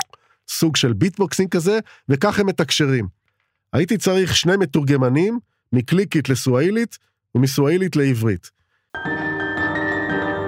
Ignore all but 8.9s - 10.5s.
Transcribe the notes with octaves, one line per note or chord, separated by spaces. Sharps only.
G6
G2 D#3 G3 A6
A6
G6
G2 D#3 G3 A6
A#6
A6
G2 D#3 G3 G6
A6